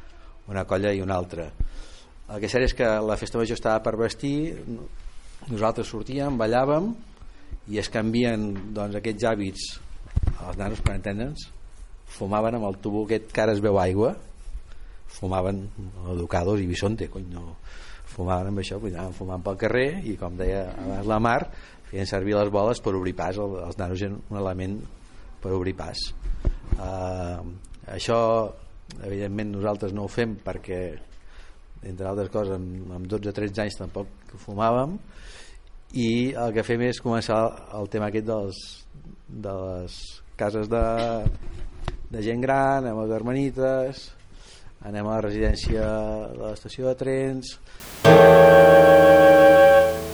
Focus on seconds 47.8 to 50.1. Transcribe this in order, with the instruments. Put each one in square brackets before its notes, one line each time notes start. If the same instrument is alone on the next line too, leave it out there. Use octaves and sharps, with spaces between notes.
[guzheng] E2 A3 G4 [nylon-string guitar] D#3 [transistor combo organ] C#5 G5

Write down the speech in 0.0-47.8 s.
una colla i una altra. El que cert és que la festa major estava per vestir nosaltres sortíem, ballàvem i es canvien doncs, aquests hàbits. Els nanos per entendre'ns fumaven amb el tubo aquest que ara es veu aigua. Fumaven educados i bisonte cony, no. fumaven amb això anaven fumant pel carrer i com deia abans la Mar feien servir les boles per obrir pas els nanos eren un element per obrir pas uh, això evidentment nosaltres no ho fem perquè entre altres coses amb, amb 12-13 anys tampoc fumàvem. I el que fem és començar el tema aquest dels, de les cases de, de gent gran anem a Germanites anem a la residència de l'estació de trens